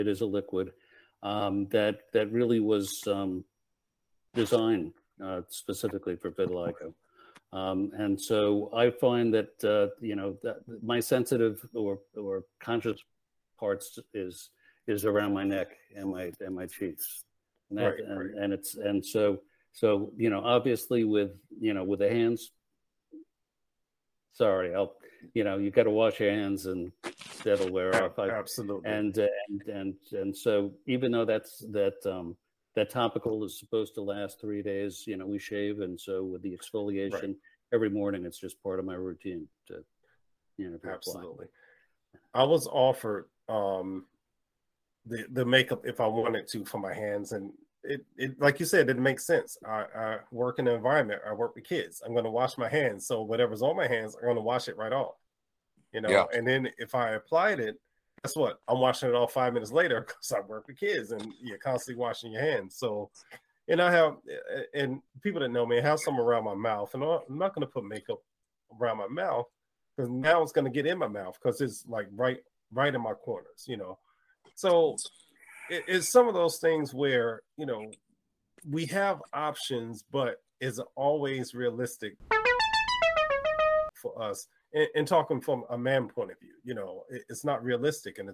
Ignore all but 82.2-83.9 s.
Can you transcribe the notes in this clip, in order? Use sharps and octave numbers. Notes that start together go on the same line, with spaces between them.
A4
B4
A5
A5
B5
E5
D#5
C#5
D#5
D#5